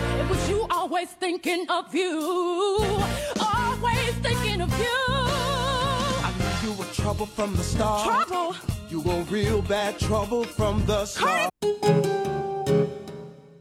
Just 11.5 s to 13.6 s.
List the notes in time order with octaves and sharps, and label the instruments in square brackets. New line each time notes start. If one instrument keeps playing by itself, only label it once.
[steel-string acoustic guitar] G#4 G#5
C#3 E3 G#3 G#4 G#5
G4 G5
D2
C#3 E3 G#3
D2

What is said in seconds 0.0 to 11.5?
It was you always thinking of you. Always thinking of you. I knew you were trouble from the start. Trouble? You were real bad trouble from the start.